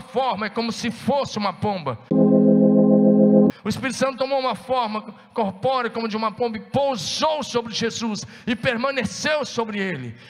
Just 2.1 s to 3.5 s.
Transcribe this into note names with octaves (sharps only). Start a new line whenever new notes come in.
E3 G#3 C4